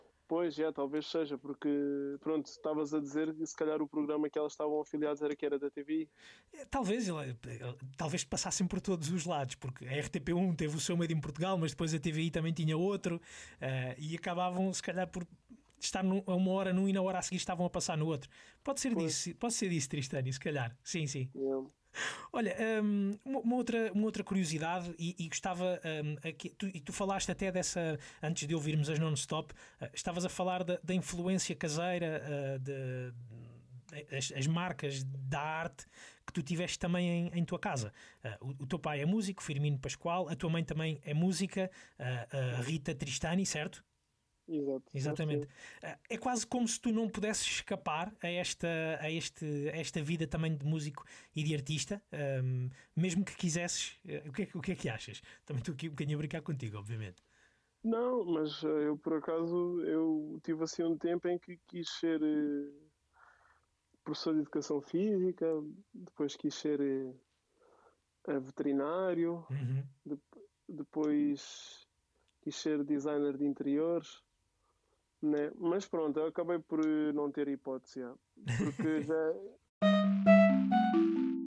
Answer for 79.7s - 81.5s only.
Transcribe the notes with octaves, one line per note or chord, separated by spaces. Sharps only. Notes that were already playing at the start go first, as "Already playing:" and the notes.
G3 D#5
G3
G3 E5
C4
A3 F#5
E4
C4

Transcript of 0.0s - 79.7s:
Pois, já, talvez seja, porque, pronto, estavas a dizer que se calhar o programa que elas estavam afiliadas era que era da TV. É, talvez, talvez passassem por todos os lados, porque a RTP1 teve o seu meio em Portugal, mas depois a TVI também tinha outro, uh, e acabavam, se calhar, por estar a uma hora num e na hora a seguir estavam a passar no outro. Pode ser pois. disso, pode ser disso, Tristânia, se calhar. Sim, sim. Yeah. Olha, um, uma, outra, uma outra curiosidade, e, e gostava, um, aqui, tu, e tu falaste até dessa, antes de ouvirmos as non-stop, uh, estavas a falar da, da influência caseira, uh, de, as, as, marcas da arte que tu tiveste também em, em tua casa. Uh, o, o, teu pai é músico, Firmino Pascoal, a tua mãe também é música, Rita Tristani, certo? Exato. Exatamente. Ah, é quase como se tu não pudesses escapar a esta, a este, a esta vida também de músico e de artista, um, mesmo que quisesses. Ah, o que, é, o que é que achas? Também estou aqui um bocadinho a brincar contigo, obviamente. Não, mas ah, eu por acaso eu tive assim um tempo em que quis ser uh, professor de educação física, depois quis ser veterinário, uhum. de, depois quis ser designer de interiores né? Mas pronto, eu acabei por não ter hipótese, já. porque já.